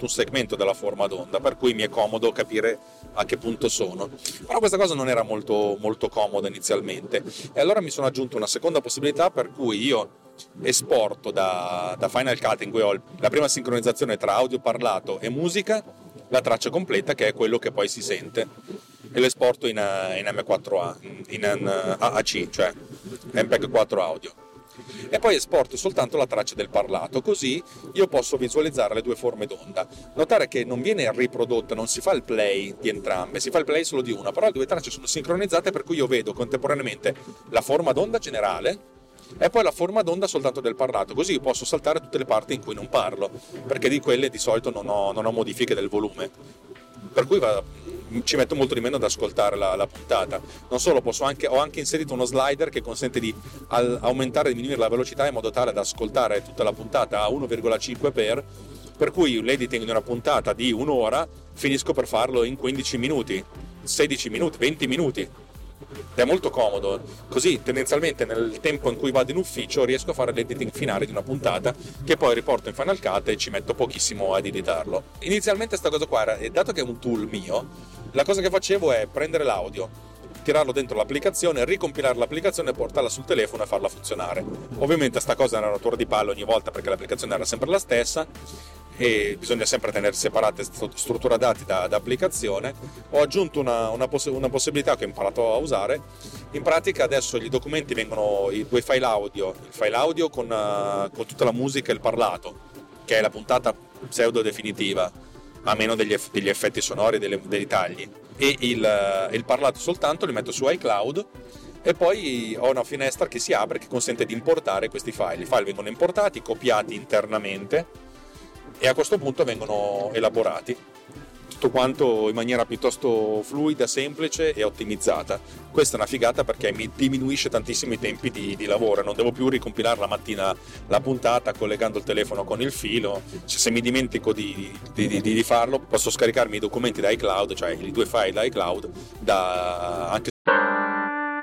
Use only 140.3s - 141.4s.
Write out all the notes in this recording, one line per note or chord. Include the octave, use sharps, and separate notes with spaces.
G3 G#3 D4 A#4 C5 C#5 F#6 G6